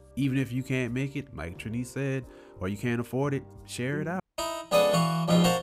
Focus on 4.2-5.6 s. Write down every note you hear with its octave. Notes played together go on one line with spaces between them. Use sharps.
D#4 E4
C#2 B3 D4 G#4 A4 D#6
E3 F#4 F5
A#1 F2 G#2 B2 F4
F#4 A#4 C5 F5 A5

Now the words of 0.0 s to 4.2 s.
Even if you can't make it, like Trini said, or you can't afford it, share it mm-hmm.